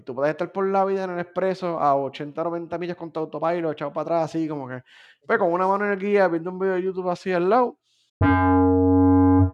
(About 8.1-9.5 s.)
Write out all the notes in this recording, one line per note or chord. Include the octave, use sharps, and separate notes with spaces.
F#2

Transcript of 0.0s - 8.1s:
Tú puedes estar por la vida en el expreso a 80, 90 millas con tu autopilot, echado para atrás, así como que, pues con una mano en el guía, viendo un video de YouTube así al lado,